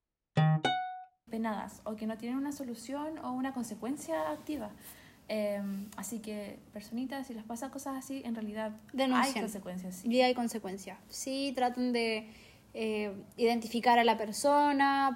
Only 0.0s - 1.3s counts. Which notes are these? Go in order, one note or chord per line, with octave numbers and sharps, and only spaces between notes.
D#3
F#5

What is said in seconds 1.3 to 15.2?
penadas o que no tienen una solución o una consecuencia activa. Eh, así que, personitas, si les pasa cosas así, en realidad hay Denuncian. consecuencias. Sí. Y hay consecuencias. Sí, tratan de eh, identificar a la persona,